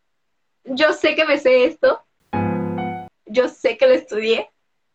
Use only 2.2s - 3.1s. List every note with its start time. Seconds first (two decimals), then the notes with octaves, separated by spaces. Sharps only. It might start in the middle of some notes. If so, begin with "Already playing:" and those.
2.33 G#2 F3 B3 G#5
2.78 F#5